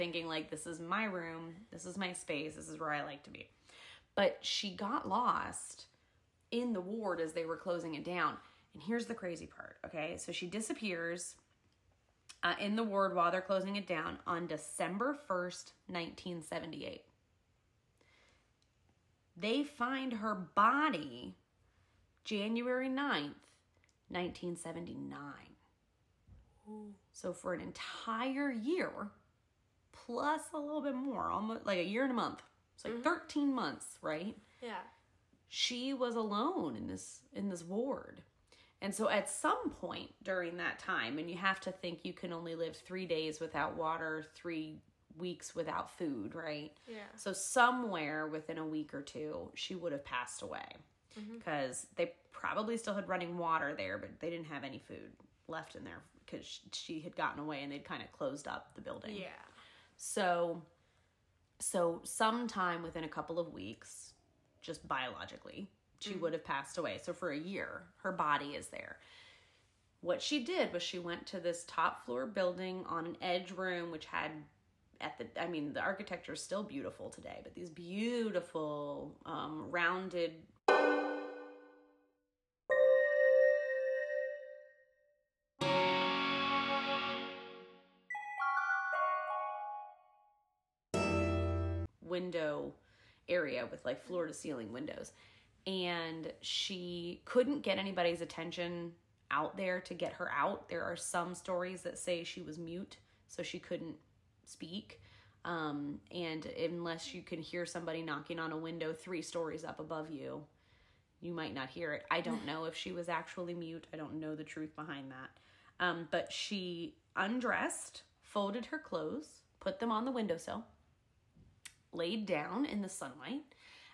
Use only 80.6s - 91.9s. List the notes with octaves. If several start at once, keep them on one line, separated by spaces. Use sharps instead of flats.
D4 B4 C5
C5 D5 A#6
F#3 A#3 C#4 F#4
G#5 B6
G5 C#6 F6
G5 D6 F#6
D#5 F5 F#5 C#6
F#5 G#5
F2 D#3 G3 A#3 E4 E5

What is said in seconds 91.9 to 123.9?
window area with like floor to ceiling windows. And she couldn't get anybody's attention out there to get her out. There are some stories that say she was mute, so she couldn't speak. Um, and unless you can hear somebody knocking on a window three stories up above you, you might not hear it. I don't know if she was actually mute. I don't know the truth behind that. Um, but she undressed, folded her clothes, put them on the windowsill, laid down in the sunlight,